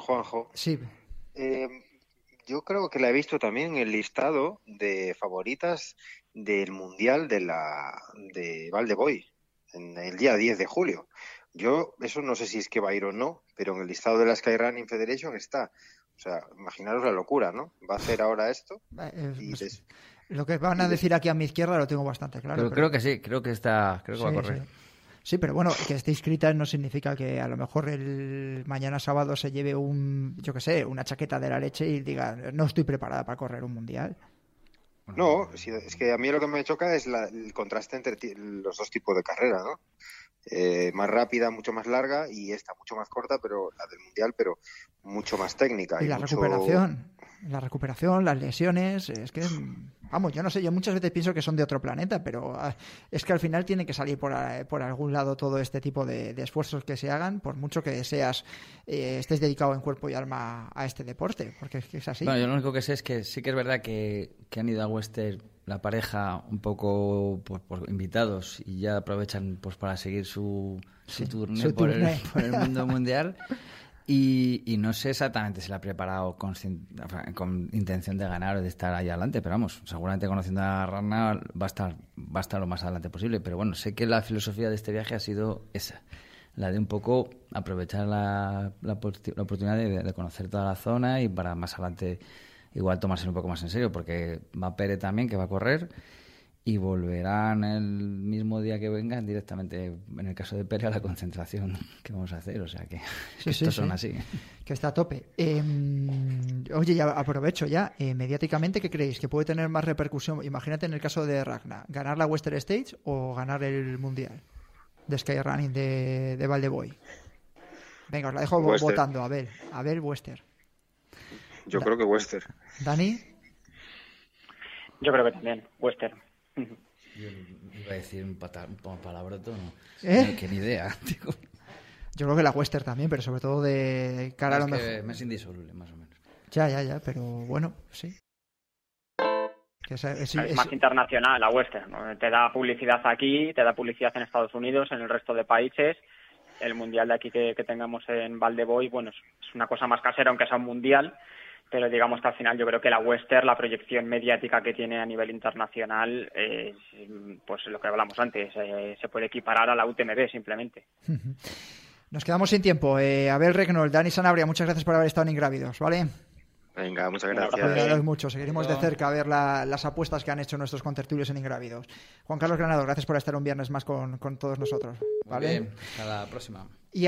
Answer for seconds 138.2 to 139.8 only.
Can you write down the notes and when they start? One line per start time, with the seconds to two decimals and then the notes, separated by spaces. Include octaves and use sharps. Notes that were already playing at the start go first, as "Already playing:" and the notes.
139.19 C5
139.22 A3
139.24 E4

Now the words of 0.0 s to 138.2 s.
Juanjo. Sí. Eh, yo creo que la he visto también en el listado de favoritas del Mundial de la de Valdeboy en el día 10 de julio. Yo eso no sé si es que va a ir o no, pero en el listado de la Skyrunning Federation está. O sea, imaginaros la locura, ¿no? Va a hacer ahora esto. Eh, pues, lo que van a decir aquí a mi izquierda lo tengo bastante claro. Pero, creo que sí, creo que está, creo que va a correr. Sí, pero bueno, que esté inscrita no significa que a lo mejor el mañana sábado se lleve un, yo qué sé, una chaqueta de la leche y diga, no estoy preparada para correr un mundial. No, es que a mí lo que me choca es el contraste entre los dos tipos de carrera, ¿no? Eh, más rápida, mucho más larga y esta mucho más corta, pero la del mundial, pero mucho más técnica. Y, la recuperación, la recuperación, las lesiones, es que, vamos, yo no sé, yo muchas veces pienso que son de otro planeta, pero ah, es que al final tiene que salir por, por algún lado todo este tipo de, esfuerzos que se hagan, por mucho que seas, eh, estés dedicado en cuerpo y alma a este deporte, porque es que es así. Bueno, yo lo único que sé es que sí que es verdad que, que han ido a Western la pareja un poco por invitados y ya aprovechan pues para seguir su, su, por, El, mundo mundial. Y, y, no sé exactamente si la ha preparado con, intención de ganar o de estar ahí adelante, pero vamos, seguramente conociendo a Rana va a estar, va a estar lo más adelante posible. Pero bueno, sé que la filosofía de este viaje ha sido esa, la de un poco aprovechar la, la, oportunidad de, de, conocer toda la zona y para más adelante igual tomarse un poco más en serio, porque va Pérez también, que va a correr. Y volverán el mismo día que vengan directamente, en el caso de Pere, a la concentración que vamos a hacer. O sea que, estos son así. Que está a tope. Em, oye, ya aprovecho ya. Eh, mediáticamente, ¿qué creéis? ¿Que puede tener más repercusión? Imagínate en el caso de Ragna, ¿ganar la Western Stage o ganar el Mundial de Skyrunning de, de Valdeboy? Venga, os la dejo votando. A ver, a ver, Western. Yo creo que Western. ¿Dani? Yo creo que también, Western. Yo iba a decir un, pata, un palabroto, no. ¿Eh? Que ni idea. Yo creo que la Western también, pero sobre todo de cara a lo mejor. Es indisoluble, más o menos. Ya, ya, ya, pero bueno, sí.